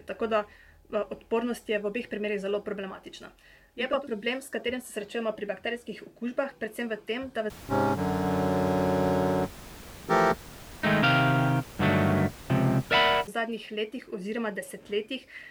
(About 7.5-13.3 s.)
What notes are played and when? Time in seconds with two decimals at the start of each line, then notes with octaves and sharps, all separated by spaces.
7.70 G#2 C3 C#4
7.96 F#2 D3 F#3
10.09 E3 F3 A3 G4 A4 A#4
10.83 D#3 G#3 A3 D#4
11.02 C3 D#3 G4 F5
11.79 G2 D3 D#3 F#3 A3
12.50 C#2 C3 F3
12.91 A#4 D5 E5 F#5 G#5 B5